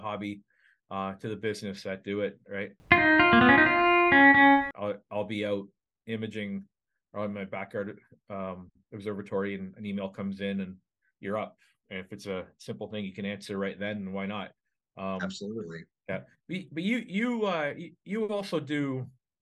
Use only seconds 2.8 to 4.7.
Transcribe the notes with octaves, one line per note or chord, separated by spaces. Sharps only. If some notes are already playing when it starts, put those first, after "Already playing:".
F4
D#4
F4
A#3
B3
C#4
D#4
F4
C#4
C#4